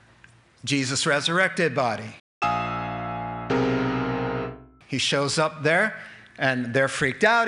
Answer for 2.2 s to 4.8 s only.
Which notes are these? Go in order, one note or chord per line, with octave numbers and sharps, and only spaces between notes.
A#1 F5 G#5 D#6 E6 E7
B1 C3 C4 G#4 A#4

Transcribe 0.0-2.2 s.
Jesus' resurrected body.